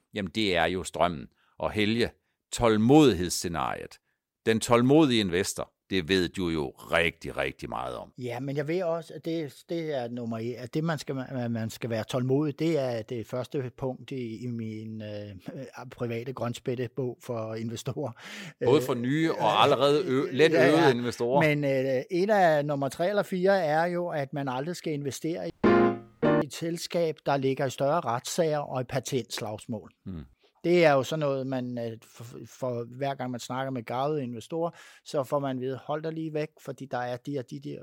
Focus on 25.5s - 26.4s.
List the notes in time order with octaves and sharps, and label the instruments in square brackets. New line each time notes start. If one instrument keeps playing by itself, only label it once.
[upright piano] A#2 G#3 C4 F4
D#3 A#3 D4 F4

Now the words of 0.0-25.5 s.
jamen det er jo strømmen. Og Helge, tålmodighedsscenariet den tålmodige investor, det ved du jo rigtig, rigtig meget om. Ja, men jeg ved også, at det, det er nummer et, at det, man skal, man skal være tålmodig, det er det første punkt i, i min øh, private grønspættebog for investorer. Både for nye og allerede ø- let øvede ja, ja. investorer. Men øh, et af nummer tre eller fire er jo, at man aldrig skal investere